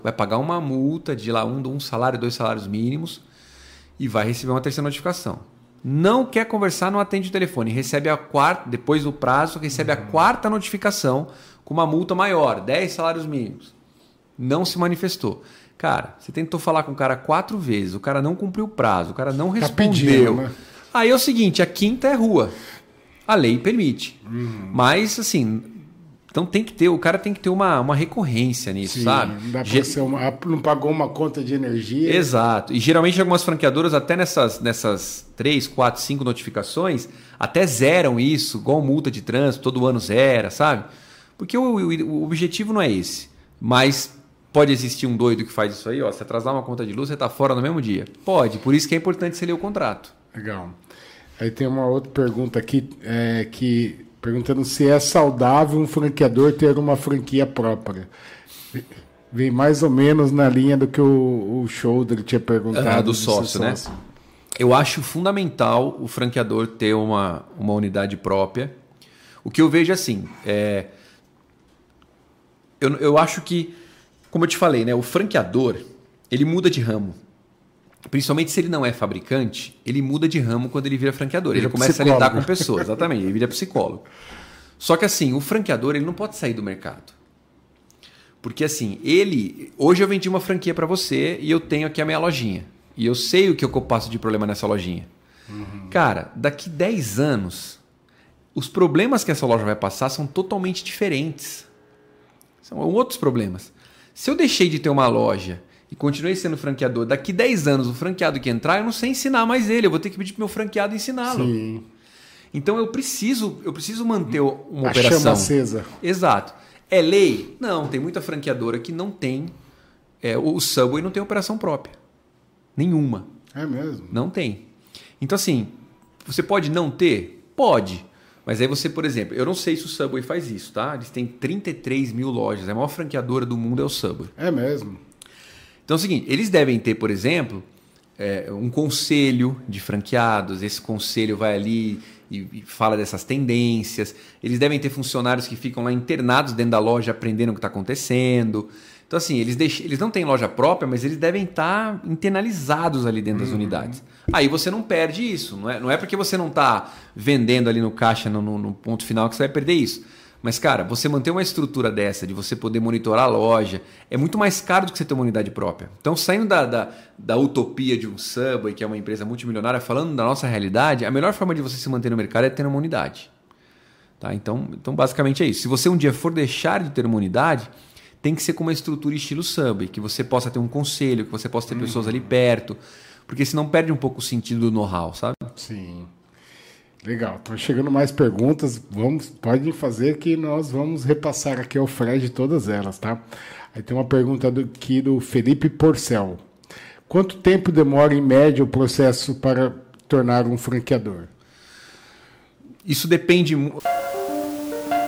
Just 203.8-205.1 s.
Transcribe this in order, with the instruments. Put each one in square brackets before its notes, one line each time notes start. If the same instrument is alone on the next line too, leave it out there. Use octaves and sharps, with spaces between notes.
[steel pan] C#5 F5
C#5
G4
D4
D4
D4
A#4
D4 F5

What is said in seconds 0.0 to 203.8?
vai pagar uma multa de lá um, um salário, dois salários mínimos e vai receber uma terceira notificação. Não quer conversar, não atende o telefone. Recebe a quarta, depois do prazo, recebe a quarta notificação com uma multa maior, 10 salários mínimos. Não se manifestou. Cara, você tentou falar com o cara quatro vezes, o cara não cumpriu o prazo, o cara não tá respondeu. Pedindo, né? Aí é o seguinte, a quinta é rua. A lei permite. Uhum. Mas, assim, então tem que ter, o cara tem que ter uma, uma recorrência nisso, Sim, sabe? Não, dá pra ser uma, não pagou uma conta de energia. Exato. E geralmente algumas franqueadoras, até nessas, nessas três, quatro, cinco notificações, até zeram isso, igual multa de trânsito, todo ano zera, sabe? Porque o, o, o objetivo não é esse. Mas Pode existir um doido que faz isso aí, ó. Se atrasar uma conta de luz, você está fora no mesmo dia. Pode, por isso que é importante você ler o contrato. Legal. Aí tem uma outra pergunta aqui, é, que perguntando se é saudável um franqueador ter uma franquia própria. Vem mais ou menos na linha do que o, o show dele tinha perguntado. do sócio, né? Eu acho fundamental o franqueador ter uma, uma unidade própria. O que eu vejo assim, é, eu, eu acho que como eu te falei, né, o franqueador ele muda de ramo. Principalmente se ele não é fabricante, ele muda de ramo quando ele vira franqueador. Ele, ele começa a lidar com pessoas, exatamente, ele vira psicólogo. Só que assim, o franqueador ele não pode sair do mercado. Porque assim, ele. Hoje eu vendi uma franquia para você e eu tenho aqui a minha lojinha. E eu sei o que eu passo de problema nessa lojinha. Uhum. Cara, daqui 10 anos, os problemas que essa loja vai passar são totalmente diferentes. São outros problemas. Se eu deixei de ter uma loja e continuei sendo franqueador, daqui 10 anos o franqueado que entrar, eu não sei ensinar mais ele, eu vou ter que pedir pro meu franqueado ensiná-lo. Sim. Então eu preciso, eu preciso manter uma A operação. Chama acesa. Exato. É lei? Não, tem muita franqueadora que não tem. É, o Subway não tem operação própria. Nenhuma. É mesmo? Não tem. Então, assim, você pode não ter? Pode. Mas aí você, por exemplo, eu não sei se o Subway faz isso, tá? Eles têm 33 mil lojas, a maior franqueadora do mundo é o Subway. É mesmo. Então é o seguinte, eles devem ter, por exemplo, é, um conselho de franqueados, esse conselho vai ali e, e, fala dessas tendências. Eles devem ter funcionários que ficam lá internados dentro da loja aprendendo o que está acontecendo. Então, assim, eles, deixam, eles não têm loja própria, mas eles devem estar tá internalizados ali dentro das uhum. unidades. Aí você não perde isso. Não é, não é porque você não está vendendo ali no caixa, no, no, no ponto final, que você vai perder isso. Mas, cara, você manter uma estrutura dessa, de você poder monitorar a loja, é muito mais caro do que você ter uma unidade própria. Então, saindo da, da, da utopia de um Subway, que é uma empresa multimilionária, falando da nossa realidade, a melhor forma de você se manter no mercado é ter uma unidade. Tá? Então, então, basicamente é isso. Se você um dia for deixar de ter uma unidade, tem que ser com uma estrutura estilo Subway, que você possa ter um conselho, que você possa ter uhum. pessoas ali perto, porque senão perde um pouco o sentido do know-how, sabe? Sim. Legal, estão chegando mais perguntas. Vamos, podem fazer que nós vamos repassar aqui ao Fred todas elas, tá? Aí tem uma pergunta do, aqui do Felipe Porcel. Quanto tempo demora em média o processo para tornar um franqueador? Isso depende,